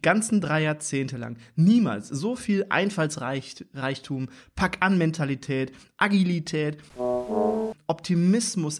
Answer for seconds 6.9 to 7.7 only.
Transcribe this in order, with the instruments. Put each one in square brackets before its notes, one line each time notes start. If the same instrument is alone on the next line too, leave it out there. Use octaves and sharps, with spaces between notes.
[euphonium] B2
[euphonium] G#2 [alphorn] A3